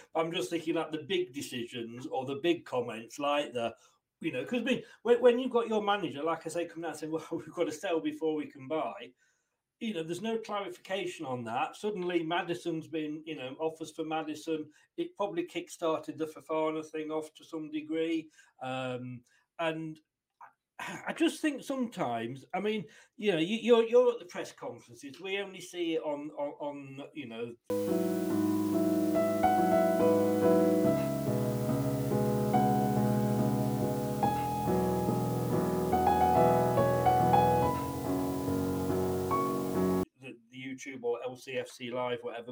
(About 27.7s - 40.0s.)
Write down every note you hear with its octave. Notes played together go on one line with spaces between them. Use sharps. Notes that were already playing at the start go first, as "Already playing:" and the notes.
Already playing: G#2 B4
F#3 E4
G#2
F#3 E4
G#2 E5
F#5
F#3 E4
E5
G#2 B4
F#3 E4 B4
C#2 E5
B2 G#3
C#2
B2 G#3
C#2 F#5
B2 G#3
C#2
B2 G#3
E1 G#5
E2 B2 F#3 B3
E1
E2 B2 F#3 B3
E1 F#5
G#5
F#5
E2 B2 F#3 B3 E5
E1 C#5
F#5
E2 B2 F#3 B3
G#5
F#1 B5
F#2 F#3 C#4
F#1
F#2 F#3 C#4
F#1 C#6
F#2 F#3 C#4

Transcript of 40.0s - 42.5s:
the, the, YouTube or LCFC Live, whatever.